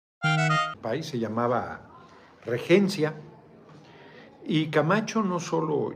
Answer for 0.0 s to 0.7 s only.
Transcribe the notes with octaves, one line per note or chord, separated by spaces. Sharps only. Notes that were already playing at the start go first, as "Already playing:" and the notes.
D#3 F5 G5
E5 F#5
D#5 F5